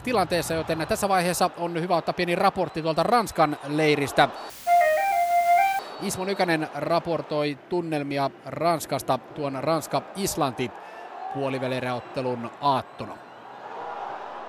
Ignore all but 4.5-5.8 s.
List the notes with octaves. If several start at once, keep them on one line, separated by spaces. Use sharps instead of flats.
F5
D#5
G5
F5
F5
F5
G5